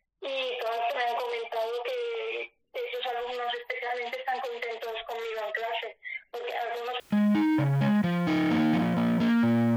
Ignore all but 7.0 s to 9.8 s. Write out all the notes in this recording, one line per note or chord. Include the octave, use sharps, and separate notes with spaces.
G#3
D#4
C#3
G#3
F3
D#4
A#3
F3
A#3
A#3
A#2